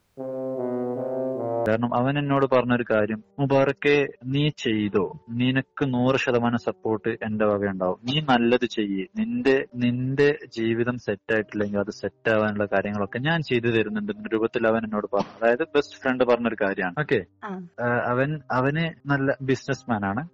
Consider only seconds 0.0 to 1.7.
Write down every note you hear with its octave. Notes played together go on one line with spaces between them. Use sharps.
C3
B2
C3
A#2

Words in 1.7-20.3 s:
കാരണം അവൻ എന്നോട് പറഞ്ഞൊരു കാര്യം മുബാറക്കെ നീ ചെയ്തോ? നിനക്ക് നൂറ് ശതമാനം സപ്പോർട്ട് എന്റെ വക ഉണ്ടാവും നീ നല്ലത് ചെയ്യേ. നിന്റെ നിന്റെ ജീവിതം സെറ്റ് ആയിട്ടില്ലെങ്കിൽ അത് സെറ്റ് ആവാനുള്ള കാര്യങ്ങളൊക്കെ ഞാൻ ചെയ്തു തരുന്നുണ്ട് എന്ന രൂപത്തിൽ അവൻ എന്നോട് പറഞ്ഞു. അതായത് ബെസ്റ്റ് ഫ്രണ്ട് പറഞ്ഞൊരു കാര്യമാണ്. ഓക്കെ അവൻ അവന് നല്ല ബിസിനസ് മാൻ ആണ്.